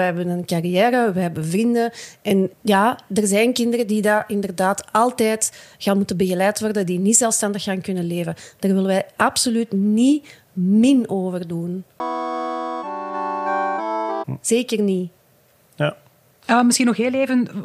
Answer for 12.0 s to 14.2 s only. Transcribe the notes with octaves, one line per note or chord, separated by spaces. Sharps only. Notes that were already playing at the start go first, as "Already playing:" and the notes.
Already playing: B3 E4 C#6
G3 D4 F#4 A5
A5
G5
A3 E4 A4
G4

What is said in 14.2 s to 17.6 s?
Zeker niet. Misschien nog heel even